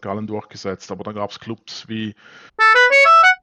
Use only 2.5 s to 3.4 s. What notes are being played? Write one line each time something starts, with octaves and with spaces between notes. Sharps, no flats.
A4
B4
C#5
E5
F#5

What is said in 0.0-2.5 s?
Gallen durchgesetzt. Aber dann gab es Clubs wie